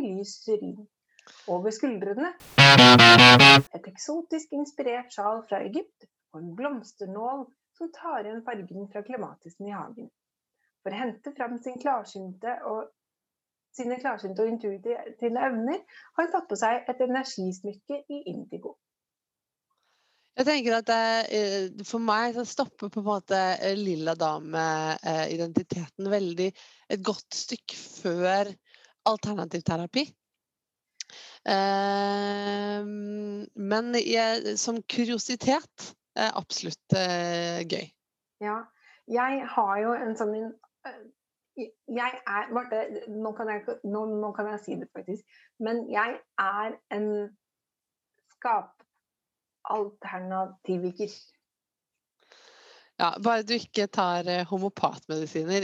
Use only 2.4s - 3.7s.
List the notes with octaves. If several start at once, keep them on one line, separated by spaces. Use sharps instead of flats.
C#3
B2
A#2
B2
C#3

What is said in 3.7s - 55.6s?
et eksotisk inspirert sjal fra Egypt og en blomsternål som tar igjen fargen fra klimatisen i hagen for å hente fram sin klarsynte og, sine klarsynte og intuitive evner, har tatt på seg et energismykke i indigo. Jeg tenker at det, eh, For meg så stopper på en måte eh, lilla dame-identiteten veldig et godt stykke før alternativ terapi. men jeg, som kuriositet er absolutt gøy. Ja, Jeg har jo en sånn Jeg er Marte, nå kan jeg, nå, nå kan jeg si det faktisk, men jeg er en skapalternativiker. Ja, bare du ikke tar uh, homopatmedisiner